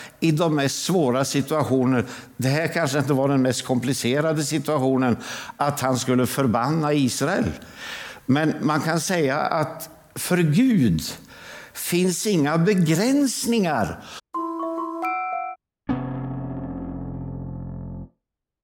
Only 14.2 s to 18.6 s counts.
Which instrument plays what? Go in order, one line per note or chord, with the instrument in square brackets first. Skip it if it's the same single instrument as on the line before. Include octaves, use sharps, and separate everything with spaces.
[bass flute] E4 [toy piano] F4 C6
[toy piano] E5 C#6
F4 C6 C#6
[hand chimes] F#5 E6 D7
[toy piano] F5
[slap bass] F1 C3 B3 C#4